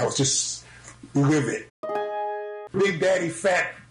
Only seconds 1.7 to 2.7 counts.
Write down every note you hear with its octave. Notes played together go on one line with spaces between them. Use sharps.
D#5
G#4
G#5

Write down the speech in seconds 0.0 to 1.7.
I was just livid.